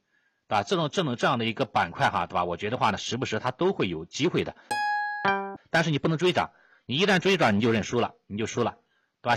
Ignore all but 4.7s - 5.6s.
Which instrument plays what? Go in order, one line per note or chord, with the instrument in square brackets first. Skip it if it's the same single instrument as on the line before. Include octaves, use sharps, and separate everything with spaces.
[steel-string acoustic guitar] G#5
[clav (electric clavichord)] G3 G5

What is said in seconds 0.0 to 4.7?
吧？这种这种这样的一个板块哈，对吧？我觉得话呢，时不时它都会有机会的。